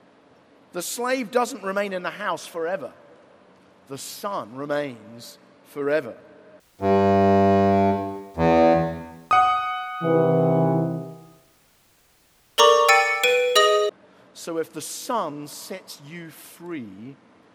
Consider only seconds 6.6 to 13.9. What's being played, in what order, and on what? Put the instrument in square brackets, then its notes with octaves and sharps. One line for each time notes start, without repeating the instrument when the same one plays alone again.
[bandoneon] G2
E2
[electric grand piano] F#5 D#6
[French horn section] C3 D#3 E3
[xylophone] A4 A#4 D5 A#5 C#6 D6
G5 E6 A6 C#7 D#7
B4 D7 D#7
G#4 D#5 D#6 A#6 F#7